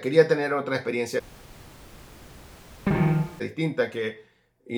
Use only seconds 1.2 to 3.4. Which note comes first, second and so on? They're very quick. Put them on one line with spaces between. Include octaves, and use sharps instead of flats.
G3 D#3 F3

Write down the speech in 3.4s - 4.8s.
distinta que y